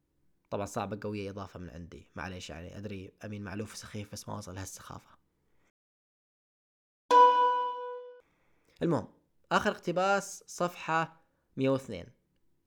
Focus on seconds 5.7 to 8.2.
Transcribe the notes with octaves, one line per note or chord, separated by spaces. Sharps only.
B4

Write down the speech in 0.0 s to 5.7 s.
طبعا صعبة قوية إضافة من عندي. معليش يعني أدري أمين معلوف سخيف بس ما وصل هالسخافة